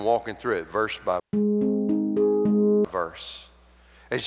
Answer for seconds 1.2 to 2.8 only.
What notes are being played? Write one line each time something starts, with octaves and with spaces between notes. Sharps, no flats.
G#3
C4
D#4
G#4
G#3